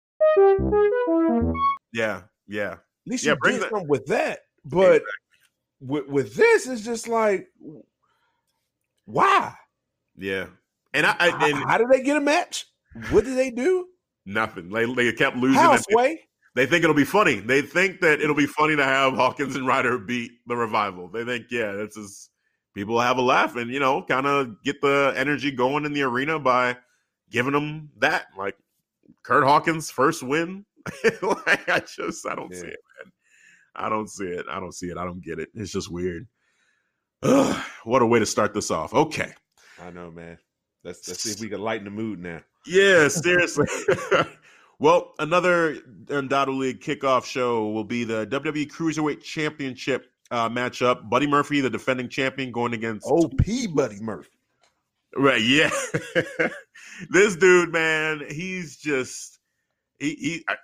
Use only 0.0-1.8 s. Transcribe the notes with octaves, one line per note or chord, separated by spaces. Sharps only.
D#5
G4
C2
G#4
B4
E4
A#3
E2
C#6